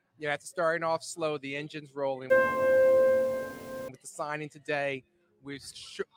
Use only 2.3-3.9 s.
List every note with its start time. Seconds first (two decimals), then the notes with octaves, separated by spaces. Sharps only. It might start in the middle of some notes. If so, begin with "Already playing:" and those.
Already playing: C5